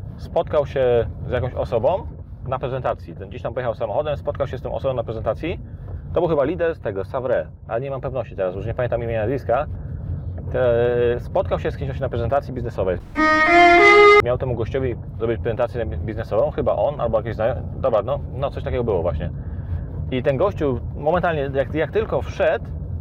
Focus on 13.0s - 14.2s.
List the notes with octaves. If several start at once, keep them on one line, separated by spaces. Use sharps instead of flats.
D#4
F4
G#4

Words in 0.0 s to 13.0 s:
spotkał się z jakąś osobą na prezentacji. Ten gdzieś tam pojechał samochodem, spotkał się z tą osobą na prezentacji. To był chyba lider z tego, Savre, ale nie mam pewności teraz, już nie pamiętam imienia nazwiska. Spotkał się z kimś na prezentacji biznesowej.